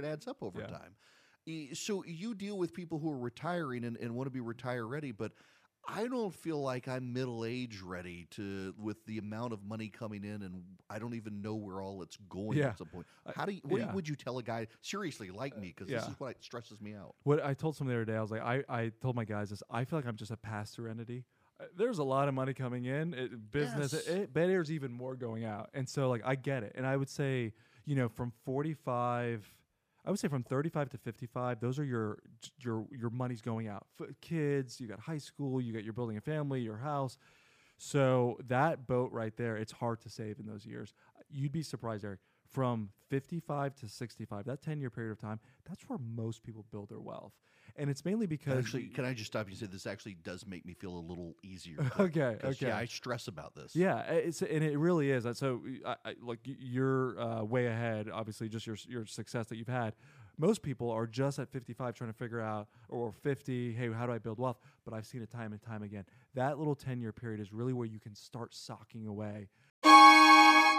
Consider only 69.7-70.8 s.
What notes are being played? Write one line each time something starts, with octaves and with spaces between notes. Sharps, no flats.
D#4 G#5 C#6